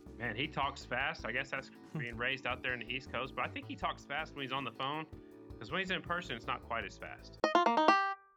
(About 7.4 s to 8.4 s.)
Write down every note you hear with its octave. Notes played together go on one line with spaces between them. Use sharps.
D#5
F4
A#3
D#4
G4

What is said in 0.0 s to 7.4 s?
Man, he talks fast. I guess that's being raised out there in the East Coast, but I think he talks fast when he's on the phone. Because when he's in person, it's not quite as fast.